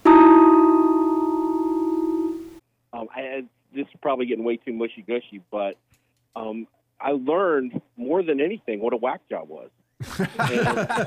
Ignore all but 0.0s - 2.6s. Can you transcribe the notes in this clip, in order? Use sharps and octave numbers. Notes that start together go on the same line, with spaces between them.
D#4 E4 F#4 A5 A#5 D#6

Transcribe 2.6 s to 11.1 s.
Um, I this is probably getting way too mushy gushy, but um, I learned more than anything what a whack job was.